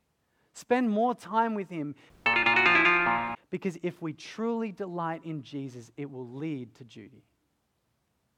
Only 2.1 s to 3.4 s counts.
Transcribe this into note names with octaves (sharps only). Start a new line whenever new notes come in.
A#2 A4
F4
A#2 F4
F#4
F3 F4
E4
F3 F4
A#2